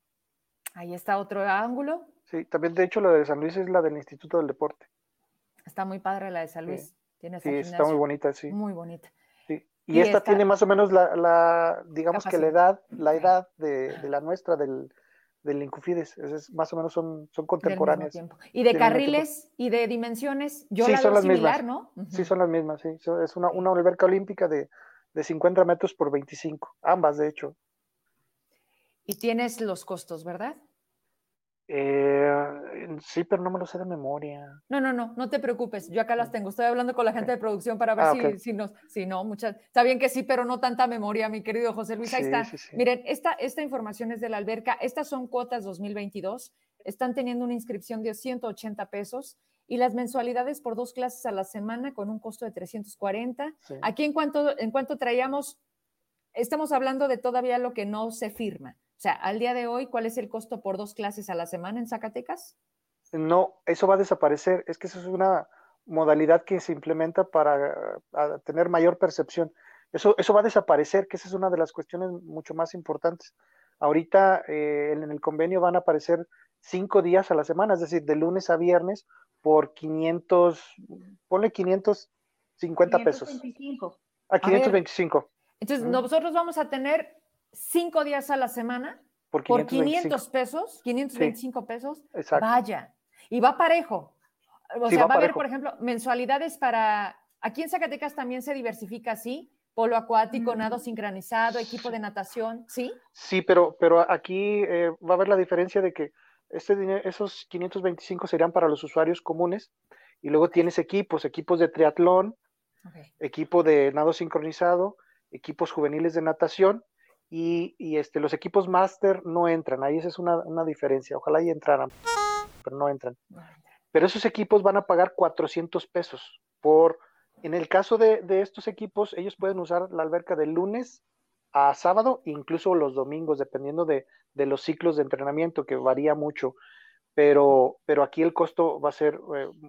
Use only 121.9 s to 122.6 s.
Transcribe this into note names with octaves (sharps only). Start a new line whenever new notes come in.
A#4
G#4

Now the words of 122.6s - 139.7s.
pero no entran. Pero esos equipos van a pagar 400 pesos por, en el caso de, estos equipos, ellos pueden usar la alberca de lunes a sábado, incluso los domingos, dependiendo de, los ciclos de entrenamiento, que varía mucho. Pero, pero aquí el costo va a ser eh,